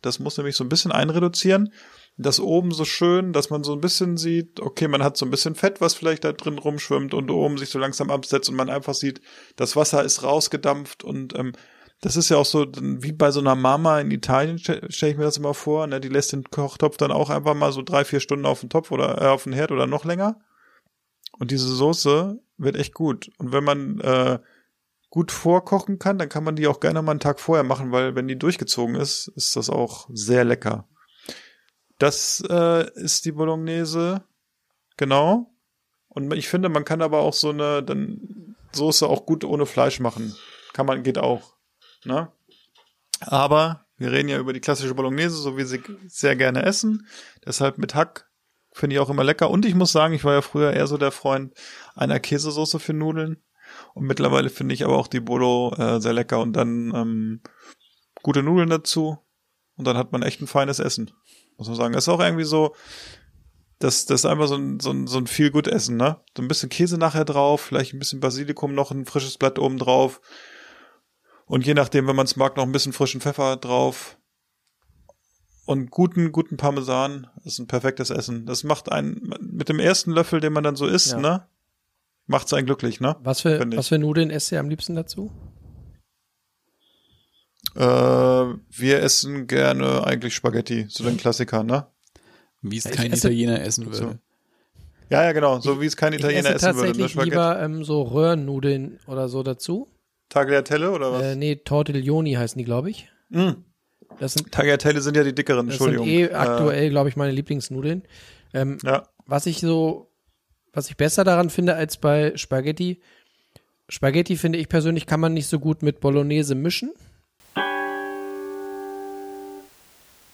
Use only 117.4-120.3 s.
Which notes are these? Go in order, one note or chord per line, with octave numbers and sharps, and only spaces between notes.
D4 G4 C#5 G#5 B5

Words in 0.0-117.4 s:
Das muss nämlich so ein bisschen einreduzieren. Das oben so schön, dass man so ein bisschen sieht, okay, man hat so ein bisschen Fett, was vielleicht da drin rumschwimmt und oben sich so langsam absetzt und man einfach sieht, das Wasser ist rausgedampft und ähm, das ist ja auch so wie bei so einer Mama in Italien, stelle stell ich mir das immer vor, ne? die lässt den Kochtopf dann auch einfach mal so drei, vier Stunden auf den Topf oder äh, auf den Herd oder noch länger. Und diese Soße wird echt gut. Und wenn man äh, gut vorkochen kann, dann kann man die auch gerne mal einen Tag vorher machen, weil wenn die durchgezogen ist, ist das auch sehr lecker. Das äh, ist die Bolognese, genau. Und ich finde, man kann aber auch so eine dann Soße auch gut ohne Fleisch machen. Kann man, geht auch. Ne? Aber wir reden ja über die klassische Bolognese, so wie sie sehr gerne essen. Deshalb mit Hack finde ich auch immer lecker. Und ich muss sagen, ich war ja früher eher so der Freund einer Käsesoße für Nudeln. Und mittlerweile finde ich aber auch die Bolo äh, sehr lecker. Und dann ähm, gute Nudeln dazu. Und dann hat man echt ein feines Essen. Muss man sagen. Das ist auch irgendwie so, das, das ist einfach so ein, so ein, so ein viel gut Essen, ne? So ein bisschen Käse nachher drauf, vielleicht ein bisschen Basilikum, noch ein frisches Blatt oben drauf. Und je nachdem, wenn man es mag, noch ein bisschen frischen Pfeffer drauf. Und guten, guten Parmesan. Das ist ein perfektes Essen. Das macht einen, mit dem ersten Löffel, den man dann so isst, Ja. ne? Macht's einen glücklich, ne? Was für, ich. was für Nudeln esst ihr am liebsten dazu? Äh, wir essen gerne eigentlich Spaghetti, so den Klassiker, ne? Wie es Ich kein esse- Italiener essen So. würde. Ja, ja, genau. So wie es kein Ich Italiener esse essen würde. Ne? tatsächlich Spaghetti. lieber ähm, so Röhrennudeln oder so dazu. Tagliatelle oder was? Äh, nee, Tortiglioni heißen die, glaube ich. Mm. Das sind, Tagliatelle sind ja die dickeren, das sind Entschuldigung. eh aktuell, glaube ich, meine Lieblingsnudeln. Ähm, Äh, ja. was ich so, was ich besser daran finde als bei Spaghetti, Spaghetti finde ich persönlich kann man nicht so gut mit Bolognese mischen.